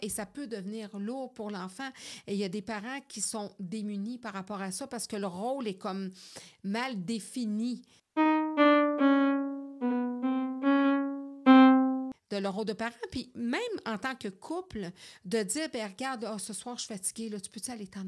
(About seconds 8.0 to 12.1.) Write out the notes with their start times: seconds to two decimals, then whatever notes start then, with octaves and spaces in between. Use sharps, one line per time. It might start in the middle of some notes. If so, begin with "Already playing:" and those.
8.17 D#4
8.57 D4
8.99 C#4
9.81 B3
10.23 C4
10.63 C#4
11.46 C4